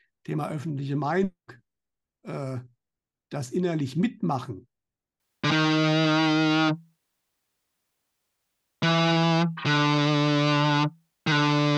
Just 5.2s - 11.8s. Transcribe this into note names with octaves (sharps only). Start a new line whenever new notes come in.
D3
D#3
E3
D3
D#3
D3